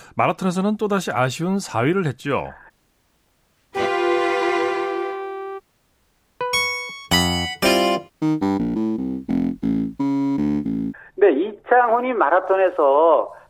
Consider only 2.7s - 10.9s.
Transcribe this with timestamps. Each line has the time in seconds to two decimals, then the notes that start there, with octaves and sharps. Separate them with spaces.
3.74 F4 G4 B4
6.41 B4
6.53 C#6
7.11 F2 F#5 B5
7.62 G3 C4 E4 F4 D5
8.22 D#3
8.41 G2
8.59 A#1
8.76 A2
8.98 C2
9.28 F1
9.62 A1
10.00 C#3
10.38 D2
10.65 A1